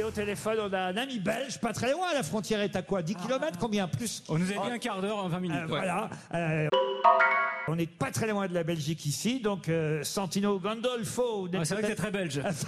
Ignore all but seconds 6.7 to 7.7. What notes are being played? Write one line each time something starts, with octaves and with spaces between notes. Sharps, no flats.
G4 C5 B5 F#7
E5 F5 A#5 B5 C#6 D#6
F6 F#6 G#6 A#6 B6 C#7
C#7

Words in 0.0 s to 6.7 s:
Et au téléphone, on a un ami belge, pas très loin, la frontière est à quoi 10 km Combien plus? On nous a dit un quart d'heure, 20 minutes. Euh, Voilà, Euh,